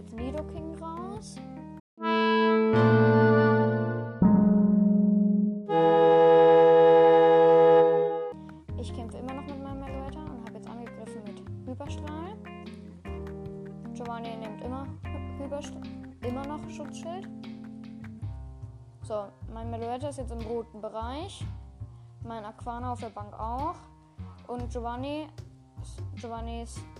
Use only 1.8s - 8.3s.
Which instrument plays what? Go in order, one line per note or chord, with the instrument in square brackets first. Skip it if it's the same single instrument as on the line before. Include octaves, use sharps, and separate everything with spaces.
[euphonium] A3 [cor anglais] E4
[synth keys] A#2 C5 [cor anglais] D4
[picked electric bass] F#3 G#3
[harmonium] E3 G#4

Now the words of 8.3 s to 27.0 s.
Ich kämpfe immer noch mit meinem Meloetta und habe jetzt angegriffen mit Hyperstrahl. Giovanni nimmt immer, immer noch Schutzschild. So, mein Meloetta ist jetzt im roten Bereich. Mein Aquana auf der Bank auch. Und Giovanni. Giovannis.